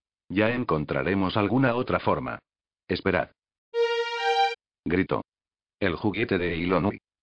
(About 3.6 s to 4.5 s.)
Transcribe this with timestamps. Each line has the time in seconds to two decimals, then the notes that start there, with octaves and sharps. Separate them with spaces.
3.73 A#4
4.16 G5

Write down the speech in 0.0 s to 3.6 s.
Ya encontraremos alguna otra forma. Esperad.